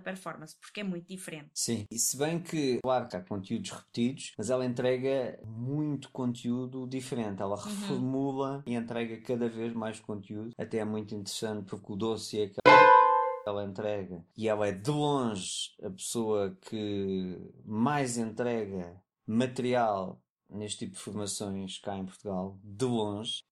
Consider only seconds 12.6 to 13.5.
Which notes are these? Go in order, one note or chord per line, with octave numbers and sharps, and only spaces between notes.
B4 C5 A5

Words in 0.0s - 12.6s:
performance, porque é muito diferente. Sim, e se bem que, claro que há conteúdos repetidos, mas ela entrega muito conteúdo diferente, ela uhum. reformula e entrega cada vez mais conteúdo, até é muito interessante porque o dossiê que